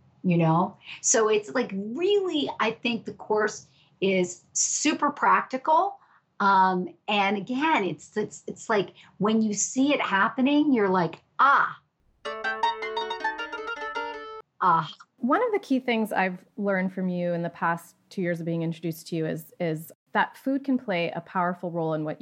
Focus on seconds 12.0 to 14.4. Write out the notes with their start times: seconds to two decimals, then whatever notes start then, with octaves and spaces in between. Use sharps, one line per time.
12.25 A3 D5
12.44 A3 G5
12.63 A3 A#5
12.82 F#4 C6
12.97 A#5
13.01 F#4
13.10 A#5
13.20 D#4 A5
13.38 D4 A#4
13.52 A#4
13.58 A4
13.67 A#4
13.76 D4 A4
13.95 D4 A#4
14.14 A4